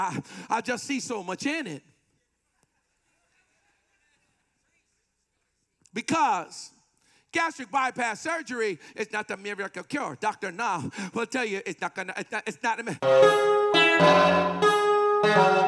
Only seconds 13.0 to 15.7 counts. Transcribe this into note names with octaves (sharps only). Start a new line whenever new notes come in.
C3
G#4
E4
F2
G#4
G#3
F#3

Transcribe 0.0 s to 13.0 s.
I I just see so much in it because Gastric bypass surgery is not the miracle cure. Dr. Now will tell you it's not gonna, it's not, it's not,